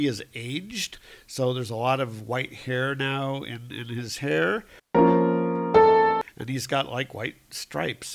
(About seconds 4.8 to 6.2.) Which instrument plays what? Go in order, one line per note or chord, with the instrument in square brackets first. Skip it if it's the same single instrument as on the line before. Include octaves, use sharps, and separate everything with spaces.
[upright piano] F3 A#3 C#4 F4 A#4 A#5
A4 A5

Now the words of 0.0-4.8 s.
has aged. So there's a lot of white hair now in, in his hair.